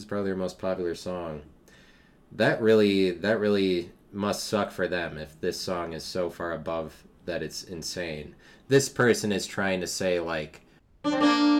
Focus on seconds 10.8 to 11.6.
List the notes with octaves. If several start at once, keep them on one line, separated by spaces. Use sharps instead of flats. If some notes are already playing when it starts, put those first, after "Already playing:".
D4
C4
A#3 D4